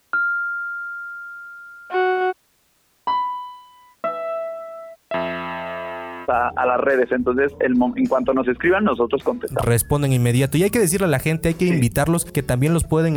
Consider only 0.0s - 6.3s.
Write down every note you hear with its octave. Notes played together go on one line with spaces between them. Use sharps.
F6
F#4
B5
E5
F2 E5